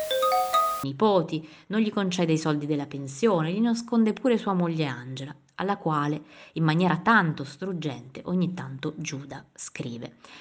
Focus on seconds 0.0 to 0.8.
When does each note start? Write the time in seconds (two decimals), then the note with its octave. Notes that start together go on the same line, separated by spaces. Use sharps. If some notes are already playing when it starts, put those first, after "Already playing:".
Already playing: D#5
0.11 C5
0.22 D#6
0.32 F#5
0.53 E5 D#6